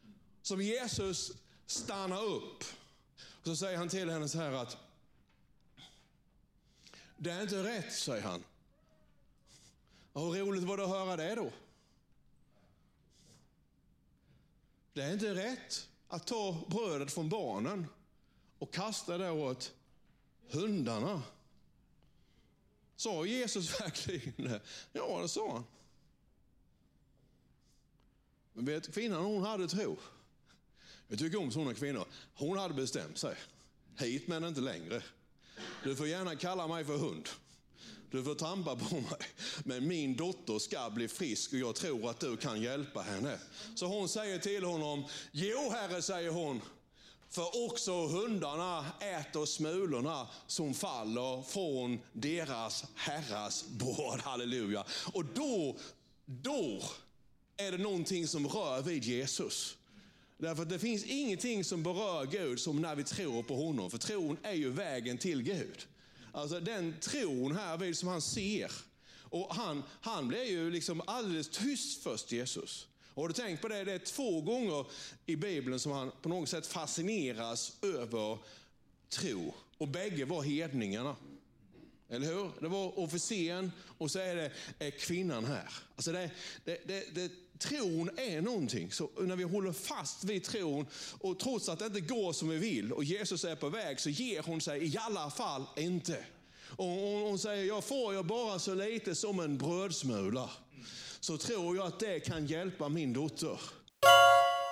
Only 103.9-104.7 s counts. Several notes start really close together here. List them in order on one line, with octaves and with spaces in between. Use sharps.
C#5 F5 B5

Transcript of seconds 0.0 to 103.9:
som Jesus stannar upp. Och så säger han till henne så här att, det är inte rätt, säger han. Och hur roligt var det att höra det då? Det är inte rätt att ta brödet från barnen och kasta det åt hundarna. Sa Jesus verkligen det? Ja, det sa han. Men vet, kvinnan hon hade tro. Jag tycker om sådana kvinnor. Hon hade bestämt sig. Hit men inte längre. Du får gärna kalla mig för hund. Du får trampa på mig. Men min dotter ska bli frisk och jag tror att du kan hjälpa henne. Så hon säger till honom, Jo herre, säger hon. För också hundarna äter smulorna som faller från deras herras bord. Halleluja. Och då, då är det någonting som rör vid Jesus. Därför att det finns ingenting som berör Gud som när vi tror på honom. För tron är ju vägen till Gud. Alltså den tron här som han ser. Och han, han blir ju liksom alldeles tyst först, Jesus. Och har du tänkt på det? Det är två gånger i Bibeln som han på något sätt fascineras över tro. Och bägge var hedningarna. Eller hur? Det var officeren och så är det är kvinnan här. Alltså det, det, det, det, tron är någonting. Så när vi håller fast vid tron och trots att det inte går som vi vill och Jesus är på väg så ger hon sig i alla fall inte. Och hon säger, jag får jag bara så lite som en brödsmula, så tror jag att det kan hjälpa min dotter.